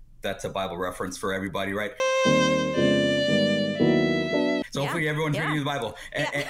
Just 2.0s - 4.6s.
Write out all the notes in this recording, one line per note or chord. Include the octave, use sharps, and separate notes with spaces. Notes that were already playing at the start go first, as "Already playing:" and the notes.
Already playing: C5
D#2 D#3 G3 C4
F2 C#3 F3 G#3 B3 D5
G#2 D#3 G3 B3
D#2 D#3 F#3 B3 E4 E5
F#3 B3 D4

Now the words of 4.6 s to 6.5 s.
So yeah. hopefully everyone's yeah. reading the Bible. And, yeah.